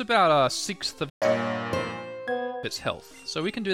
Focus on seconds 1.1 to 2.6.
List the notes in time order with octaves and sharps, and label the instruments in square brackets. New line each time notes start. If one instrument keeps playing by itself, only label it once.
[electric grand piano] G2 A#2 [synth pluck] C#5 D#5 F#5
[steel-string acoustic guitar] C5
[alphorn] B3 [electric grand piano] G#6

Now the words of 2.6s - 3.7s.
its health. So we can do